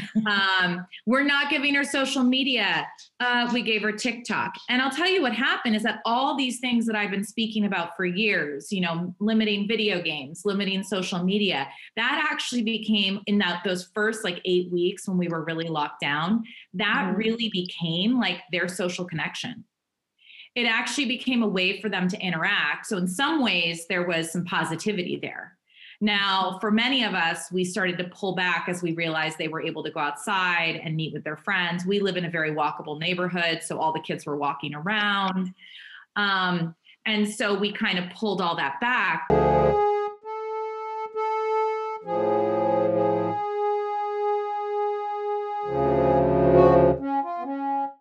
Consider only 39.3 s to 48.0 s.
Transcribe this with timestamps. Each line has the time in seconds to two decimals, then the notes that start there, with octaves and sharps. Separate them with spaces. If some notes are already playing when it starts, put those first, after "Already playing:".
Already playing: D2 D3 F3 G#4
40.24 A4
41.15 A4
42.04 A2 F3 G#4
42.94 G#4
45.64 D2 C#3 F3
46.54 F#4
46.99 C#4
47.23 F4
47.38 B3
47.44 C#4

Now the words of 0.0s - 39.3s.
Um, we're not giving her social media. Uh, we gave her TikTok. And I'll tell you what happened is that all these things that I've been speaking about for years, you know, limiting video games, limiting social media, that actually became in that those first like eight weeks when we were really locked down, that mm-hmm. really became like their social connection. It actually became a way for them to interact. So in some ways, there was some positivity there now, for many of us, we started to pull back as we realized they were able to go outside and meet with their friends. We live in a very walkable neighborhood, so all the kids were walking around. Um, and so we kind of pulled all that back.